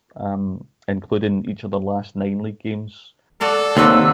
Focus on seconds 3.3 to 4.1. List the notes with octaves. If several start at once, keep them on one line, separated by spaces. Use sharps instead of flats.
F#4 A4 D5 F5
D#2 C3 F#4 B4 E6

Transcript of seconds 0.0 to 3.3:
um, including each of their last nine league games,